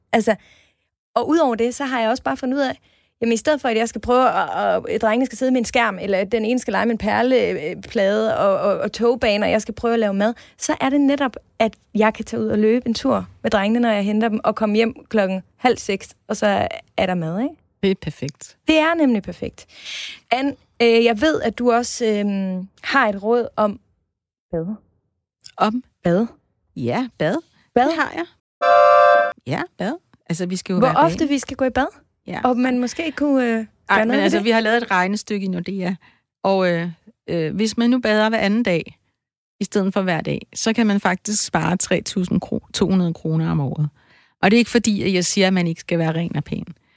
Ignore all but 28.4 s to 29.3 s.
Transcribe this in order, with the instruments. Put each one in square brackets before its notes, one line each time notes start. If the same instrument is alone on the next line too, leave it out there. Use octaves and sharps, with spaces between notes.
[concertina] C5 D5 F5 D6 E6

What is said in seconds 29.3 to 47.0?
Ja, bad. Altså, vi skal jo Hvor ofte dag. vi skal gå i bad? Ja. Og man måske kunne øh, Ej, men altså, det? vi har lavet et regnestykke i Nordea, og øh, øh, hvis man nu bader hver anden dag, i stedet for hver dag, så kan man faktisk spare 3.200 kroner om året. Og det er ikke fordi, at jeg siger, at man ikke skal være ren og pæn.